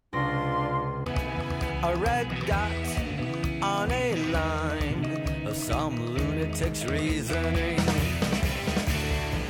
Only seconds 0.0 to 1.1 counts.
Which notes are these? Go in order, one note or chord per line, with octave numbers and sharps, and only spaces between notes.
C#2 C3 D4 F4 C6 A#6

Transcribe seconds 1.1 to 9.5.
A red dot on a line of some lunatic's reasoning.